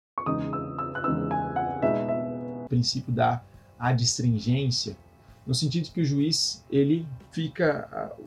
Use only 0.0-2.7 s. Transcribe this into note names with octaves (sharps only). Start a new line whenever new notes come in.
C#6
E2 C#3 G#3 D#4 D#6
E6
E6
F#6
E2 C#3 G#3 D#4 E6
G#5
F#5
B2 G#3 B3 D#4 E5
E5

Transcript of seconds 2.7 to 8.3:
princípio da adstringência, no sentido que o juiz ele fica